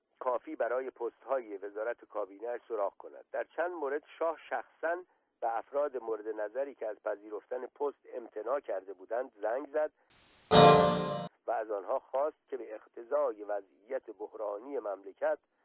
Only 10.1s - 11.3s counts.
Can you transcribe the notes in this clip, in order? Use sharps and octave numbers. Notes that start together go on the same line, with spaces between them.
F2 D3 G3 A#3 F4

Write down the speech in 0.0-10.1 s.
کافی برای پست های وزارت کابینه سراغ کند. در چند مورد شاه شخصا به افراد مورد نظری که از پذیرفتن پست امتناع کرده بودند زنگ زد